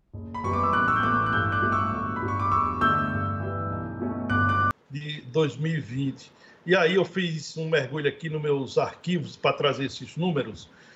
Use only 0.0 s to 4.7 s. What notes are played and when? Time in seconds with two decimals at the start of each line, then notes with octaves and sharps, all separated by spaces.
0.14 F#1
0.34 B5
0.44 F#2 E3 G3 B3 C#6
0.53 D6
0.63 E6
0.73 A1 D6 F#6
0.88 C#6 E6
0.96 G6
1.03 A2 E3 A3 D6 F#6
1.26 F#6
1.32 G2 E6 G6
1.52 D6 F#6
1.62 F#3 A3
1.72 C#6 E6
1.92 G1
2.16 B5
2.21 G2 F#3
2.28 C#6
2.40 D6
2.51 E2 C#6 E6
2.81 D3 A3 D4 E6 G6
3.11 G2
3.40 E3 G3
3.70 B1
4.00 B2 F#3 A3 C#4
4.29 G1 D6 F#6
4.49 D6 F#6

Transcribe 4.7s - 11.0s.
de 2020. E aí eu fiz um mergulho aqui nos meus arquivos para trazer esses números.